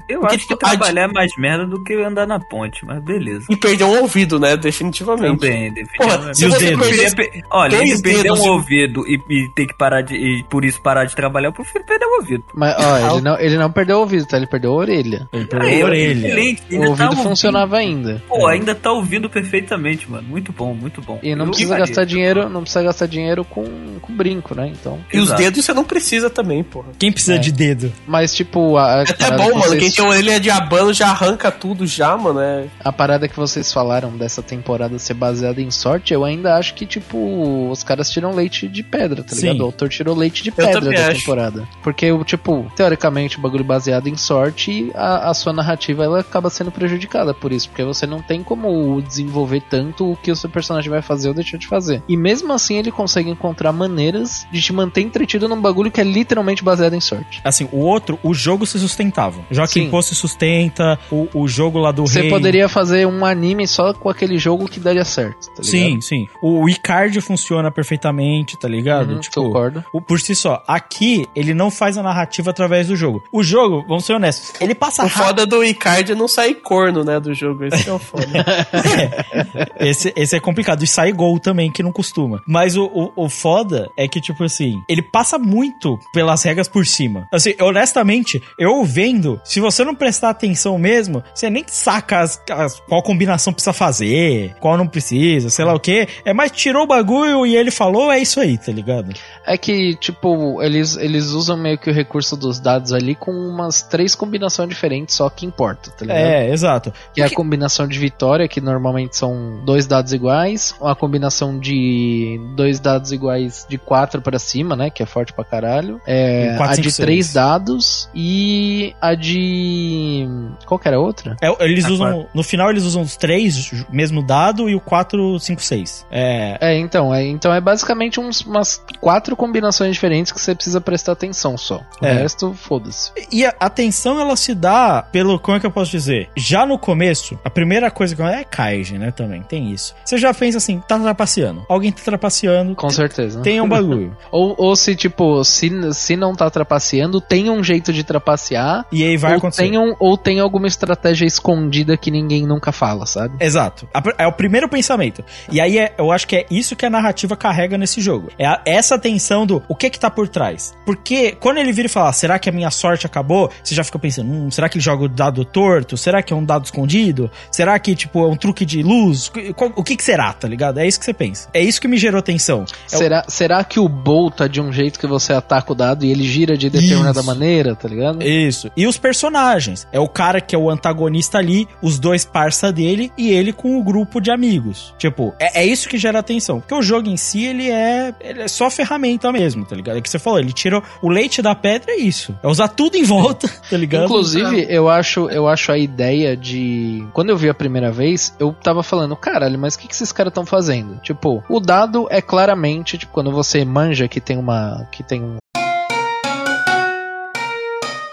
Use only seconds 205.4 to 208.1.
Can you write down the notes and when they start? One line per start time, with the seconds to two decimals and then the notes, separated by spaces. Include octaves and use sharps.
205.55 F4
205.90 A#4
206.24 C#4
206.46 F#5
206.67 F#4
207.35 A#4
207.82 D#5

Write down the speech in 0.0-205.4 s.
Eu Porque, acho que tipo, di- trabalhar é mais merda do que andar na ponte, mas beleza. E perdeu um ouvido, né? Definitivamente. Também, definitivamente. Porra, se E os dedos? perdesse- Pe- Olha, ele perder dedos um ouvido e, e ter que parar de. E por isso parar de trabalhar, eu prefiro perder o ouvido. Mas, ó, ele não, ele não perdeu o ouvido, tá? Ele perdeu a orelha. Ele perdeu Aí, a orelha. excelente, O ainda tá ouvido ouvindo. funcionava ainda. Pô, ainda tá ouvindo perfeitamente, mano. Muito bom, muito bom. E não Eu precisa faria. gastar dinheiro, não precisa gastar dinheiro com, com brinco, né? Então. E os Exato. dedos você não precisa também, porra. Quem precisa É. de dedo? Mas, tipo, a, a É bom, que mano. vocês- Quem tem orelha de abano já arranca tudo já, mano. É... A parada que vocês falaram dessa temporada ser baseada em sorte, eu ainda acho que, tipo, os caras tiram leite de pedra, tá ligado? Sim. O autor tirou leite de pedra da acho. temporada. Porque, o tipo, teoricamente, o bagulho baseado em sorte, a, a sua narrativa ela acaba sendo prejudicada por isso. Porque você não tem como desenvolver tanto o que o seu personagem vai fazer ou deixar de fazer. E mesmo assim, ele consegue encontrar maneiras de te manter entretido num bagulho que é literalmente baseado em sorte. Assim, o outro, o jogo se sustentava. Joaquim. Pô se sustenta, o, o jogo lá do Você rei... poderia fazer um anime só com aquele jogo que daria certo, tá ligado? Sim, sim. O Icard funciona perfeitamente, tá ligado? Uhum, tipo, concordo. o- por si só. Aqui, ele não faz a narrativa através do jogo. O jogo, vamos ser honestos, ele passa O rápido. foda do Icardi é não sair corno, né, do jogo. Esse é o foda. Esse, esse é complicado. E sai gol também, que não costuma. Mas o, o, o foda é que, tipo assim, ele passa muito pelas regras por cima. Assim, honestamente, eu vendo, se você não prestar atenção mesmo, você nem saca as, as- qual combinação precisa fazer, qual não precisa, sei lá o que. É mais tirou o bagulho e ele falou, é isso aí, tá ligado? É que, tipo, eles, eles usam meio que o recurso dos dados ali com umas três combinações diferentes, só que importa, tá ligado? É, exato. Que é a combinação de vitória, que normalmente são dois dados iguais, uma combinação de dois dados iguais de quatro pra cima, né? Que é forte pra caralho. É, Um quatro, a cinco, de seis. três dados e a de. Qual que era a outra? É, eles Ah, usam. No final eles usam os três, mesmo dado, e o 4, 5, 6. É. É, então, é, então é basicamente uns, umas quatro combinações diferentes que você precisa prestar atenção só. O É. resto, foda-se. E a atenção ela se dá pelo. Como é que eu posso dizer? Já no começo, a primeira coisa que. É Kaiji, né? Também, tem isso. Você já pensa assim, tá trapaceando. Alguém tá trapaceando. Com certeza. Tem um bagulho. Ou, ou se, tipo, se, se não tá trapaceando, tem um jeito de trapacear. E aí vai ou acontecer. Tem um, ou tem alguma estratégia escondida que ninguém nunca fala, sabe? Exato. É o primeiro pensamento. E aí é- eu acho que é isso que a narrativa carrega nesse jogo. É a- essa tensão do o que que tá por trás. Porque quando ele vira e fala, será que a minha sorte acabou? Você já fica pensando, hum, será que ele joga o dado torto? Será que é um dado escondido? Será que, tipo, é um truque de luz? O que que será, tá ligado? É isso que você pensa. É isso que me gerou tensão. É o- Será, será que o Bolt tá de um jeito que você ataca o dado e ele gira de determinada Isso. maneira, tá ligado? Isso. E os personagens. É o cara que é o antagonista ali, os dois parça dele e ele com o grupo de amigos. Tipo, é, é isso que gera atenção. Porque o jogo em si, ele é, ele é só ferramenta mesmo, tá ligado? É que você falou, ele tira o leite da pedra, é isso. É usar tudo em volta, tá ligado? Inclusive, eu acho, eu acho a ideia de. Quando eu vi a primeira vez, eu tava falando, caralho, mas o que, que esses caras estão fazendo. Tipo, o dado é claramente, tipo, quando você manja que tem uma que tem um